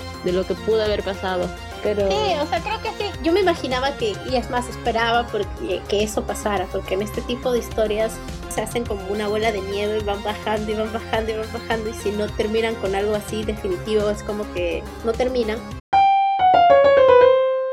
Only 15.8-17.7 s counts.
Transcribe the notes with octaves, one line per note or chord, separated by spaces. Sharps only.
G5
F#5
F5
C#5
C#5
C5
B4
C5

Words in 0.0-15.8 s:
de lo que pudo haber pasado. Pero... Sí, o sea, creo que sí. Yo me imaginaba que, y es más, esperaba porque, que eso pasara, porque en este tipo de historias se hacen como una bola de nieve y van bajando y van bajando y van bajando y si no terminan con algo así definitivo es como que no terminan.